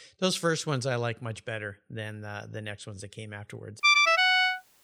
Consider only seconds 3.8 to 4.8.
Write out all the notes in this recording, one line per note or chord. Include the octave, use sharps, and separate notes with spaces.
D6
D6
E5
F#5